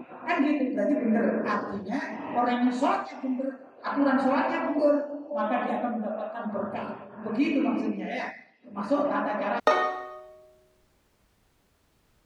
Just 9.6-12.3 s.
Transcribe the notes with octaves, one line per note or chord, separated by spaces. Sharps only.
F#4 D#5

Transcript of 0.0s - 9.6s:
Kan gitu berarti bener. Artinya orang yang sholatnya bener aturan sholatnya bener maka dia akan mendapatkan berkah. Begitu maksudnya ya. Masuk tata cara